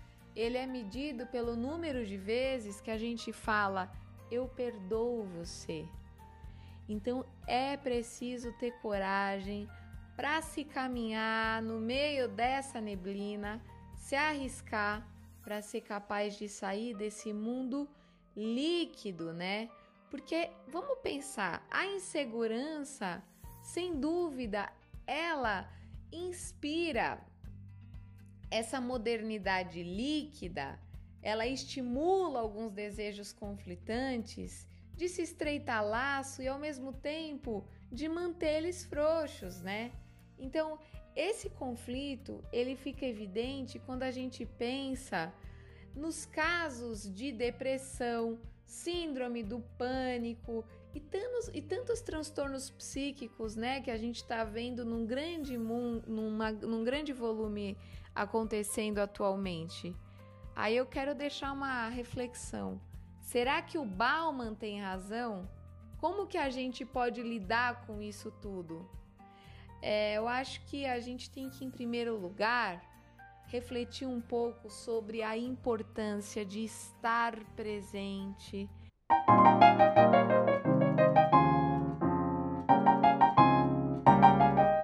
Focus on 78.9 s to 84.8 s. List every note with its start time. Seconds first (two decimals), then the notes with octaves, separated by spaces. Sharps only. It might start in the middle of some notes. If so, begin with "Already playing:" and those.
79.10 G5 A#5
79.28 A#2 G3 C4 D#4 G#5 C6
79.38 C6
79.45 G5 A#5
79.61 F5 G#5
79.79 D#5 G5
79.96 A#2 G3 A#3 F4 D#5 G5
80.13 C#5 F5
80.30 C5 D#5
80.47 C#5
80.64 C3 D#3 G3 C5
80.81 C#5
80.98 C5 D#5
81.16 D#5 G5
81.32 D#2 C#3 F3 G#5 C6
82.01 F2 C#3 F3 C4
82.69 C#3 G3 A#3 C#4 G5 A#5
82.86 G5 A#5
83.03 F5 G#5
83.21 G5 A#5
83.37 C#2 C#3 F3 C4 D#4 G#5 C6
84.06 C#2 C#3 G3 A#3 C#4 G5 A#5
84.23 G5 A#5
84.40 F5 G#5
84.57 D#5 G5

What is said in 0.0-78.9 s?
Ele é medido pelo número de vezes que a gente fala eu perdoo você. Então é preciso ter coragem para se caminhar no meio dessa neblina, se arriscar para ser capaz de sair desse mundo líquido, né? Porque vamos pensar, a insegurança, sem dúvida, ela inspira essa modernidade líquida, ela estimula alguns desejos conflitantes de se estreitar laço e ao mesmo tempo de manter eles frouxos, né? Então, esse conflito, ele fica evidente quando a gente pensa nos casos de depressão, síndrome do pânico e tantos, e tantos transtornos psíquicos, né, que a gente está vendo num grande, numa, num grande volume acontecendo atualmente. Aí eu quero deixar uma reflexão. Será que o Bauman tem razão? Como que a gente pode lidar com isso tudo? É, eu acho que a gente tem que, em primeiro lugar, refletir um pouco sobre a importância de estar presente,